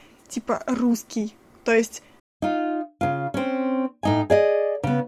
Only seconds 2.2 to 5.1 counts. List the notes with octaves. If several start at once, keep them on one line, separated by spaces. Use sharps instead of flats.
D#4 F4
C#3 F4
C4 C#4
A2 D#4 G#5
G#4 D5 D#5
C#3 B3